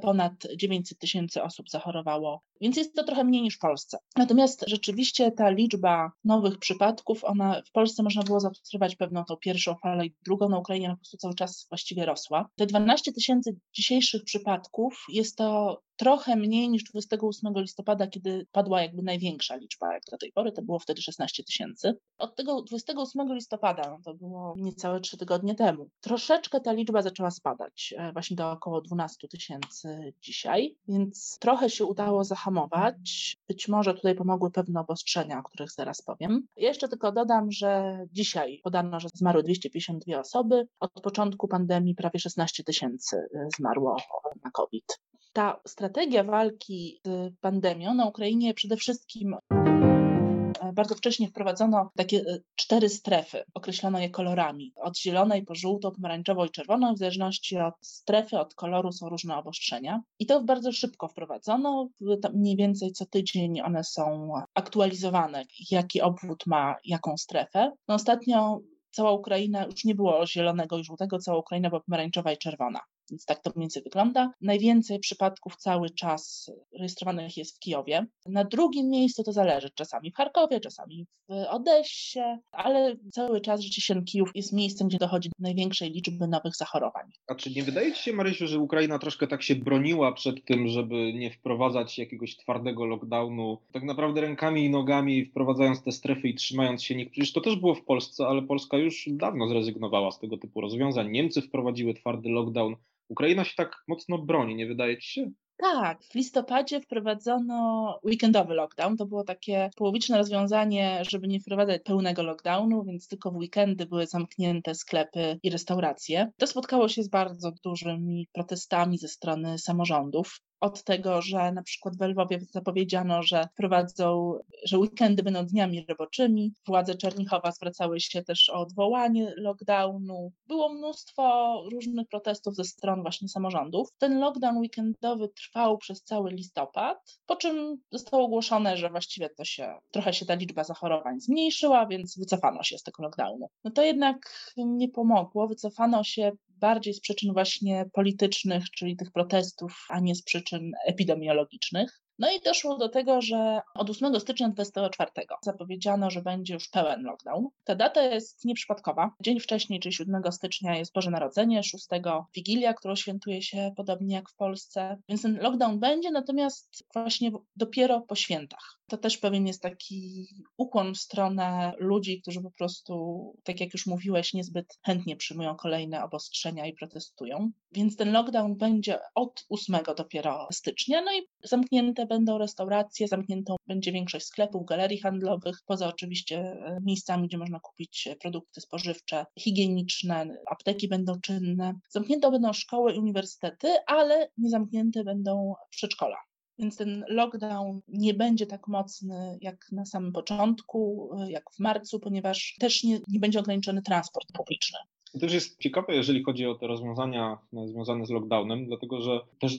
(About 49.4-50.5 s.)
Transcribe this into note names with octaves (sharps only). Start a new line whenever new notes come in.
G2 D#3 G4
D#4
G2 D#3 C4
G#2 F3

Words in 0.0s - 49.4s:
ponad 900 tysięcy osób zachorowało, więc jest to trochę mniej niż w Polsce. Natomiast rzeczywiście ta liczba nowych przypadków, ona w Polsce można było zaobserwować pewną tą pierwszą falę i drugą, na Ukrainie po prostu cały czas właściwie rosła. Te 12 tysięcy dzisiejszych przypadków jest to trochę mniej niż 28 listopada, kiedy padła jakby największa liczba, jak do tej pory, to było wtedy 16 tysięcy. Od tego 28 listopada, no to było niecałe trzy tygodnie temu, troszeczkę ta liczba zaczęła spadać, e, właśnie do około 12 tysięcy dzisiaj, więc trochę się udało zahamować. Być może tutaj pomogły pewne obostrzenia, o których zaraz powiem. Jeszcze tylko dodam, że dzisiaj podano, że zmarły 252 osoby. Od początku pandemii prawie 16 tysięcy e, zmarło na COVID. Ta strategia walki z pandemią na Ukrainie przede wszystkim